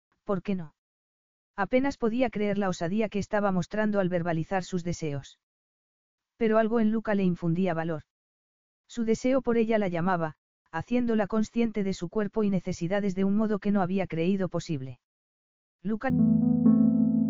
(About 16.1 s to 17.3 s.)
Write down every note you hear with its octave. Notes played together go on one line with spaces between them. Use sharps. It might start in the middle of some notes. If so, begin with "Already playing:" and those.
Already playing: F#2 E3 G3 B3
A3
B3
A3 C4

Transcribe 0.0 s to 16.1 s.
¿por qué no? Apenas podía creer la osadía que estaba mostrando al verbalizar sus deseos. Pero algo en Luca le infundía valor. Su deseo por ella la llamaba, haciéndola consciente de su cuerpo y necesidades de un modo que no había creído posible. Luca